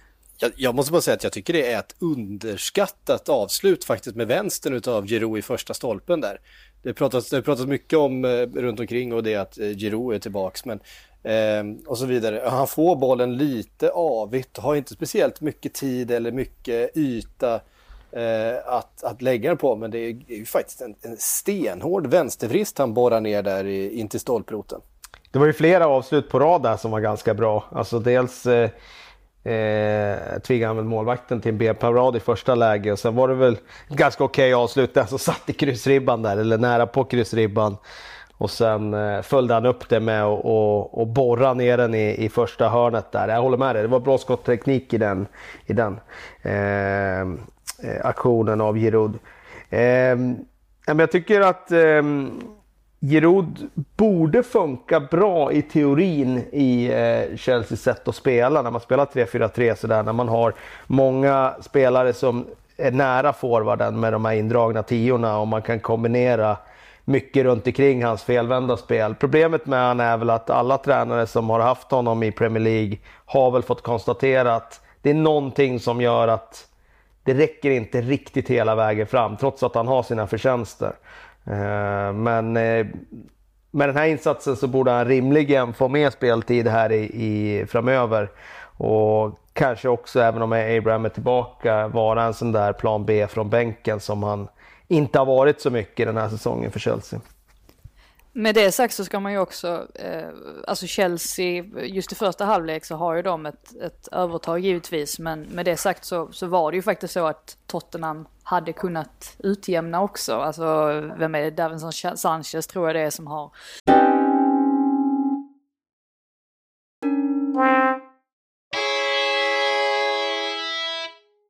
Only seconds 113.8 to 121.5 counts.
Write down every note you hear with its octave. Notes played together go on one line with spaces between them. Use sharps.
C4 C#4 D#4 G4 B4 D5
C#4 D4 A#4
C4
E4 G#4 C#5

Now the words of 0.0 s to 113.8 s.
Jag, jag, måste bara säga att jag tycker det är ett underskattat avslut faktiskt med vänstern utav Giroud i första stolpen där. Det pratas, det pratas mycket om eh, runt omkring och det att eh, Giroud är tillbaks men eh, och så vidare. Han får bollen lite avigt, har inte speciellt mycket tid eller mycket yta eh, att, att lägga den på men det är, är ju faktiskt en, en stenhård vänstervrist han borrar ner där i, in till stolproten. Det var ju flera avslut på rad där som var ganska bra. Alltså dels eh, eh, tvingade han väl målvakten till en benparad i första läget och sen var det väl ganska okej okay avslut Den alltså, som satt i kryssribban där eller nära på kryssribban. Och sen eh, följde han upp det med att och, och borra ner den i, i första hörnet där. Jag håller med dig, det var bra skottteknik i den, i den eh, eh aktionen av Giroud. Eh, jag tycker att eh, Giroud borde funka bra i teorin i eh, Chelseas sätt att spela när man spelar 3-4-3 sådär. När man har många spelare som är nära forwarden med de här indragna tiorna och man kan kombinera mycket runt omkring hans felvända spel. Problemet med honom är väl att alla tränare som har haft honom i Premier League har väl fått konstatera att det är någonting som gör att det räcker inte riktigt hela vägen fram trots att han har sina förtjänster. Eh, men eh, med den här insatsen så borde han rimligen få mer speltid här i, i framöver. Och kanske också, även om Abraham är tillbaka, vara en sån där plan B från bänken som han inte har varit så mycket den här säsongen för Chelsea. Med det sagt så ska man ju också, eh, alltså Chelsea, just i första halvlek så har ju de ett, ett övertag givetvis, men med det sagt så, så var det ju faktiskt så att Tottenham hade kunnat utjämna också. Alltså vem är det? Davinson Sanchez tror jag det är som har